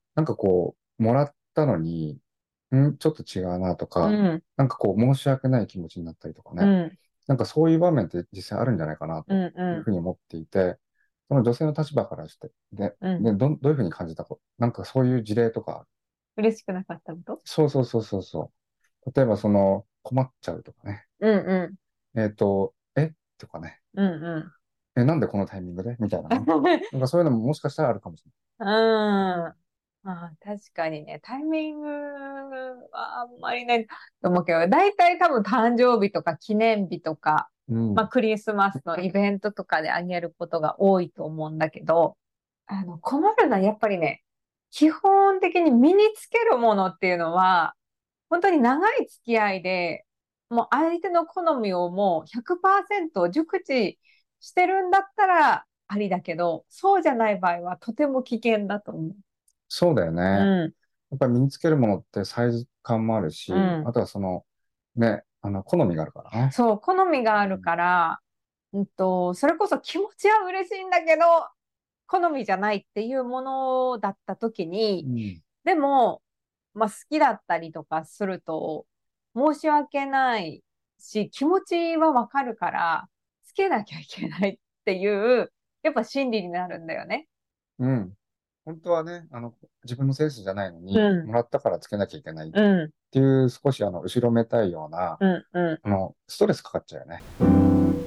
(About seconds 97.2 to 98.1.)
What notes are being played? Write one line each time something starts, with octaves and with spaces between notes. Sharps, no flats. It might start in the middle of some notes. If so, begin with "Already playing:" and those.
F#2 E3 G3 A3 C4 D4